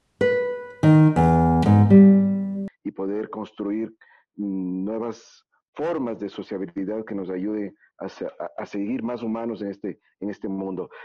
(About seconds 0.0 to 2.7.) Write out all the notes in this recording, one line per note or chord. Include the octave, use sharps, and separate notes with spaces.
B4
D#3
E2
G#2
G3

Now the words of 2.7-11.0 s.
y poder construir mm, nuevas formas de sociabilidad que nos ayude a, a, seguir más humanos en este, en este mundo.